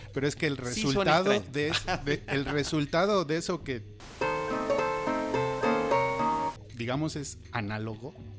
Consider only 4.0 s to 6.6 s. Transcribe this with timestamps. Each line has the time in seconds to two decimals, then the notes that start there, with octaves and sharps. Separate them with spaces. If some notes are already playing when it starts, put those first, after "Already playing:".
4.21 D#3 A4 C5
4.50 A3 C4 D#4
4.70 C#5
4.78 D#3 A4 C5
5.06 A3 C4 D#4
5.34 C3 A4 C5
5.62 D#3 A#3 C#4 A4 C5
5.91 C3 A#4 C#5
6.19 D#3 A#3 C#4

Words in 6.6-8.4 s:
digamos es análogo,